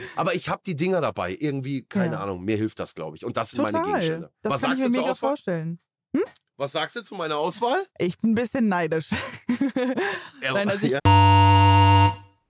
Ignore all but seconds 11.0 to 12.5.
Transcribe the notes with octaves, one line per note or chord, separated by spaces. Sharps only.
G2 A#5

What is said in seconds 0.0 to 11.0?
Aber ich habe die Dinger dabei. Irgendwie, keine Ja. Ahnung, mir hilft das, glaube ich. Und das sind meine. Gegenstände. Das Was kann ich sagst mir du mega vorstellen. Was sagst du zu meiner Auswahl? Ich bin ein bisschen neidisch. Nein, also ich Ja.